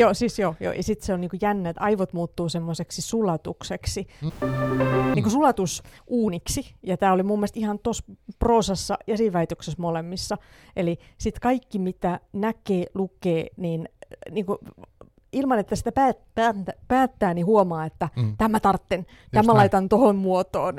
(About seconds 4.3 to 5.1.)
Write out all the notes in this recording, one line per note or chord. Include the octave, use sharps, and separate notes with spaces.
C3 D5
D5
C3
C5
G4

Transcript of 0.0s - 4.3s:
Joo, joo siis joo, joo. ja sitten se on niinku jännä, että aivot muuttuu semmoiseksi sulatukseksi, mm.